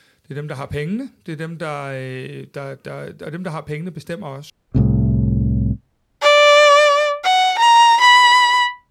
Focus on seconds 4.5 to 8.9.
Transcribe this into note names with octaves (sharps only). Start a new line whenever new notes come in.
C2 A2 C3
D5
F#5
A#5
B5